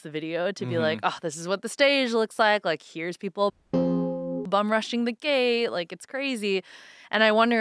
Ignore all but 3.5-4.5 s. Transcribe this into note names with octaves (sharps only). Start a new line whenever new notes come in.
F3 C4 G#4 C5